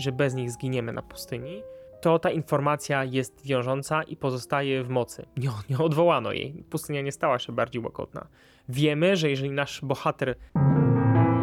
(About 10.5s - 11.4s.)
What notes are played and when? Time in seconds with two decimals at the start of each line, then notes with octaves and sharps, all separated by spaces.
10.55 F2 C#3
10.70 D3
10.76 A#3
10.85 A#2
10.96 F2
11.01 A2
11.15 A#2 E3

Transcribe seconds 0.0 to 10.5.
że bez nich zginiemy na pustyni, to ta informacja jest wiążąca i pozostaje w mocy. Nie, nie odwołano jej. Pustynia nie stała się bardziej łagodna. Wiemy, że jeżeli nasz bohater